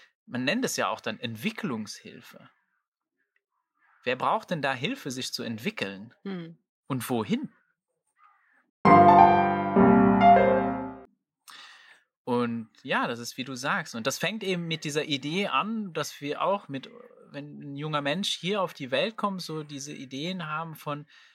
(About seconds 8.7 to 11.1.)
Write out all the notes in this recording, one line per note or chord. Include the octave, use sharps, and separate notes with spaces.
G2 D3 F3 C6
A5
G5
C2 A#2 G3
F5
C5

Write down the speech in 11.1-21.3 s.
Und ja, das ist wie du sagst. Und das fängt eben mit dieser Idee an, dass wir auch mit, wenn ein junger Mensch hier auf die Welt kommt, so diese Ideen haben von,